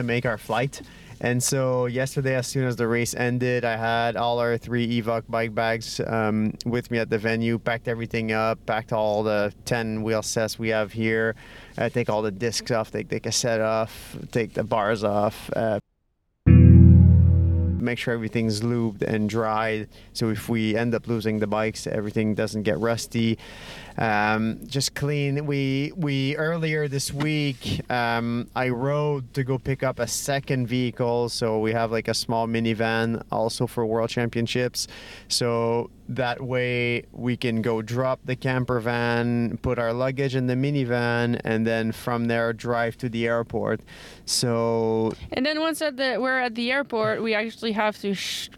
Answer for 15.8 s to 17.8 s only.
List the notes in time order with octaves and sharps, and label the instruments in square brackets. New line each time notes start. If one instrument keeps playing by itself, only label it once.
[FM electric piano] F2 B2 E3 F#3